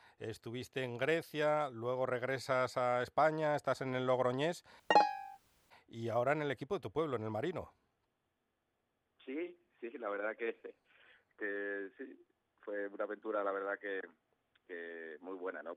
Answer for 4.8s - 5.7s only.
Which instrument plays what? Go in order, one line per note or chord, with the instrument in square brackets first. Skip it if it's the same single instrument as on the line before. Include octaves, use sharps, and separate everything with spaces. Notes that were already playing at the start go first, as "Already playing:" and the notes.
[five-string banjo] A#5
G#5
G5